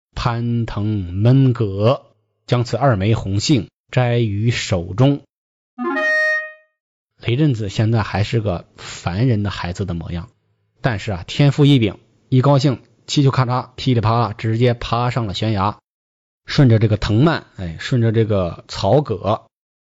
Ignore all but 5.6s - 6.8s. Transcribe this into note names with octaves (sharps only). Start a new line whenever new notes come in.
B3
F4
C#4
D#5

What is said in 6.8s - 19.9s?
雷震子现在还是个凡人的孩子的模样，但是啊，天赋异禀，一高兴，气球咔嚓，噼里啪啦，直接爬上了悬崖，顺着这个藤蔓，哎，顺着这个草葛。